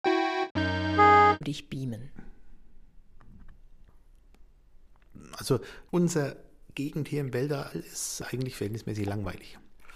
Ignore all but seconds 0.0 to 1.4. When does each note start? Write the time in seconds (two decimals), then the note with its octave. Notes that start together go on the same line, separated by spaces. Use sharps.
0.04 E4 F#4 G5
0.55 F#2 D#4 G6
0.98 G#4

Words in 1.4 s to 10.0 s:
dich beamen? Also unser Gegend hier im Weltall ist eigentlich verhältnismäßig langweilig.